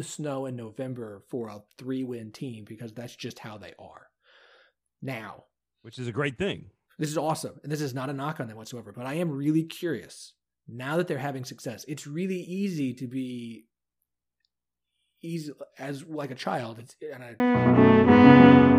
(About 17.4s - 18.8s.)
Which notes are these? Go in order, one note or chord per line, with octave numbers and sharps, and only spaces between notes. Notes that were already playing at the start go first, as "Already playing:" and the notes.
Already playing: B3
B1 B2
B1 B2
F#2 F#3 A3
G#2 G#3 B3
C#2 C#3
F#2 F#3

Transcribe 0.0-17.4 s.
snow in November for a three win team because that's just how they are. Now, which is a great thing. This is awesome. And this is not a knock on them whatsoever, but I am really curious now that they're having success. It's really easy to be easy as like a child. It's, and I,